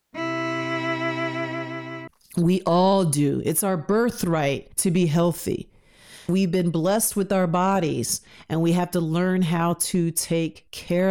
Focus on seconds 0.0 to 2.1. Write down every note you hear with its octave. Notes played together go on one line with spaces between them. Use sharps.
C3 E4